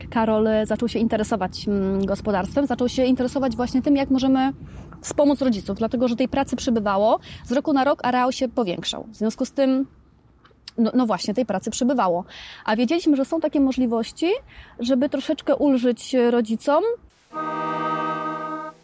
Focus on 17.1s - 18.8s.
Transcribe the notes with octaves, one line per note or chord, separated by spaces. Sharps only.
E3 A#3 D#4 G4 D#6